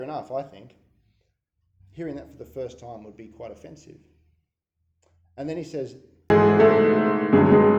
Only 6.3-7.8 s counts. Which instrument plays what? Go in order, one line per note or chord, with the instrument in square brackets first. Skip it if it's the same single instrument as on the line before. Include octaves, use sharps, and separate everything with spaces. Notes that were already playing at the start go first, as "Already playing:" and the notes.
Already playing: [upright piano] G#2 E3 G#3 G#4 A4
A3 A4
G2 D3 F#3 G#3 G#4
G#3 G#4